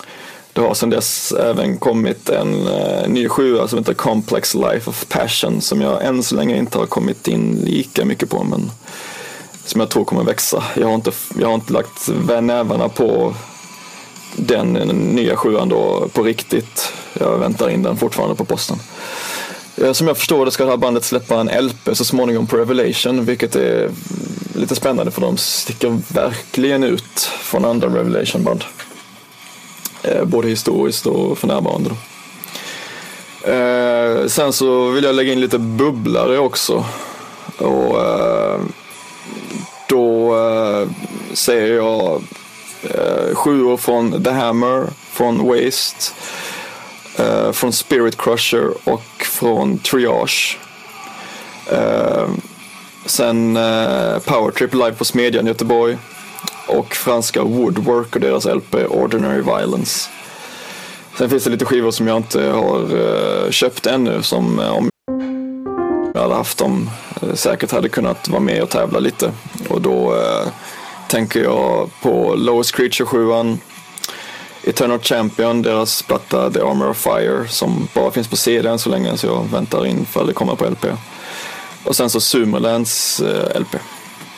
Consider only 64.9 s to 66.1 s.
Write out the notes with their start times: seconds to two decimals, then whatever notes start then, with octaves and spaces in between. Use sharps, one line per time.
65.08 C4
65.66 G4
65.78 F4
65.90 D#4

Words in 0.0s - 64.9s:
Det har sedan dess även kommit en eh, ny sjua som heter Complex Life of Passion som jag än så länge inte har kommit in lika mycket på men som jag tror kommer växa. Jag har inte, jag har inte lagt nävarna på den nya sjuan då på riktigt. Jag väntar in den fortfarande på posten. Eh, som jag förstår det ska det här bandet släppa en LP så småningom på Revelation vilket är lite spännande för de sticker verkligen ut från andra Revelation-band. Eh, både historiskt och för närvarande. Då. Eh, sen så vill jag lägga in lite bubblare också. Och eh, då eh, säger jag eh, sjuor från The Hammer, från Waste, eh, från Spirit Crusher och från Triage. Eh, sen Power Powertrip live på Smedjan Göteborg. Och franska Woodwork och deras LP Ordinary Violence. Sen finns det lite skivor som jag inte har eh, köpt ännu som eh, om